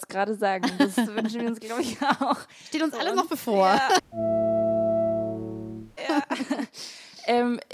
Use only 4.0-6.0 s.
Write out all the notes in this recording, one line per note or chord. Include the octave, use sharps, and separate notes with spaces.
A2 F#3 A3 E5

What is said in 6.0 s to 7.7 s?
ja. Ähm,